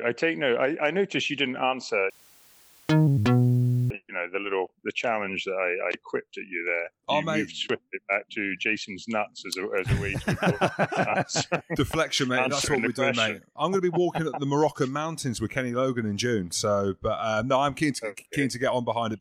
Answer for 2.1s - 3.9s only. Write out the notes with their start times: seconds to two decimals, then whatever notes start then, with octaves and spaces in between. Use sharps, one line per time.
2.89 D#3
3.07 C#3
3.17 G#2
3.26 B2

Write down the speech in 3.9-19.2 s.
You know the little the challenge that I, I quipped at you there. Oh, you mate. moved swiftly back to Jason's nuts as a, as a way to answer. Deflection, mate. That's what we're doing, mate. I'm going to be walking up the Moroccan mountains with Kenny Logan in June. So, but um, no, I'm keen to Okay. keen to get on behind it.